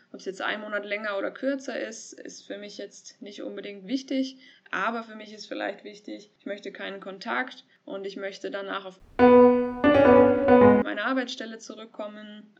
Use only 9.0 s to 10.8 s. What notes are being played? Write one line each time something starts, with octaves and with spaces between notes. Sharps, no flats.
B3
D4
C#4
B3
C#4
B3
G#3